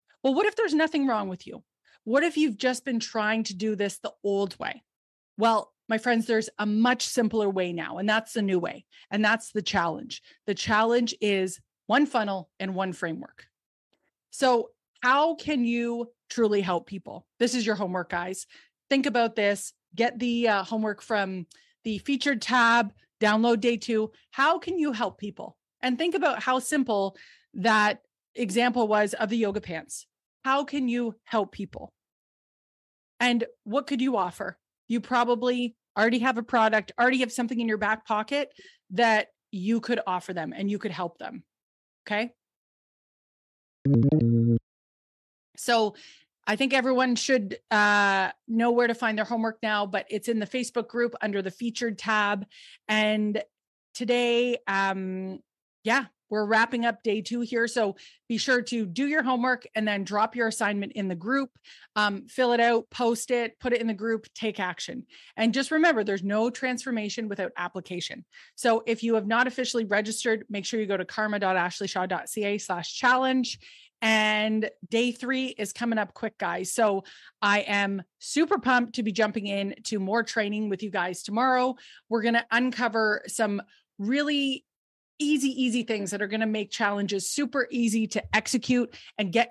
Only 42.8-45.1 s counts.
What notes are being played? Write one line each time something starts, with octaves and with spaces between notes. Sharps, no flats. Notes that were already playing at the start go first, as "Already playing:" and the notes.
C#3
A#2
C#3
D#3
A#2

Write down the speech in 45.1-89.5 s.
So I think everyone should uh, know where to find their homework now, but it's in the Facebook group under the featured tab. And today, um, yeah, we're wrapping up day two here. So be sure to do your homework and then drop your assignment in the group, um, fill it out, post it, put it in the group, take action. And just remember, there's no transformation without application. So if you have not officially registered, make sure you go to karma.ashleyshaw.ca slash challenge. And day three is coming up quick, guys. So I am super pumped to be jumping in to more training with you guys tomorrow. We're going to uncover some really easy, easy things that are going to make challenges super easy to execute and get